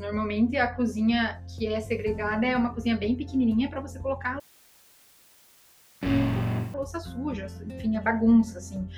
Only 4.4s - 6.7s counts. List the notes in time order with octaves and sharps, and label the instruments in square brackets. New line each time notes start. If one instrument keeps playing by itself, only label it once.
[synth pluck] G1 C#4 [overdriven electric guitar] F#2 A#2
[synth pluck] G4